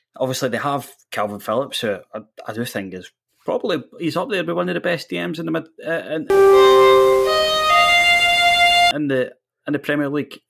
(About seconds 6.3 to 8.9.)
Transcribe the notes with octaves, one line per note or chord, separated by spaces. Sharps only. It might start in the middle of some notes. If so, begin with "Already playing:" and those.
Already playing: G4 D5 G#5
C5
D#5
F5